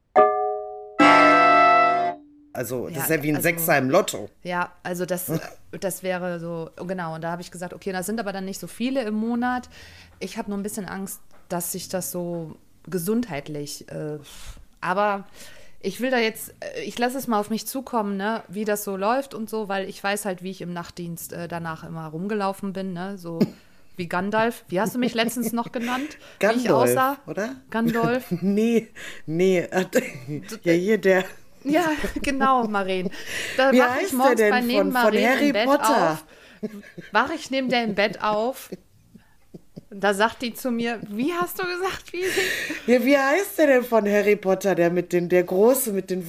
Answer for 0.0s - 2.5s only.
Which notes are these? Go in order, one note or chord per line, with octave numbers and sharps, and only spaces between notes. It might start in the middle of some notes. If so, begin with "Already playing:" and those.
G#4 D#5 F#5
B2 F3 D4 E5